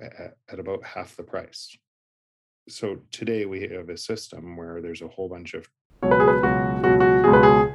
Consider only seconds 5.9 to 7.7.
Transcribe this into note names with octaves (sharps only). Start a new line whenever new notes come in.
C#2 B2 F#3 C#5
B4
G#4
B4
C#2 B2 F#3 F#4
C#2 B2 F#3 F#4
F#4
C#2 B2 F#3 G#4
B4
G#4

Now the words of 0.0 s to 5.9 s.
at, at about half the price. So today we have a system where there's a whole bunch of